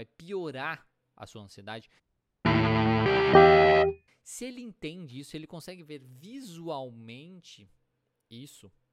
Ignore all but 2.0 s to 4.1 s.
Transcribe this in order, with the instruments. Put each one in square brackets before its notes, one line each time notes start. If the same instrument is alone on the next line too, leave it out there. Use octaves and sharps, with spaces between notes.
[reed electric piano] D#2 [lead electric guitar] A2
[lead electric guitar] C2 G4
[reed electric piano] E2 G4 [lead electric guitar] D#5 F5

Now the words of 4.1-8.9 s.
Se ele entende isso, ele consegue ver visualmente isso,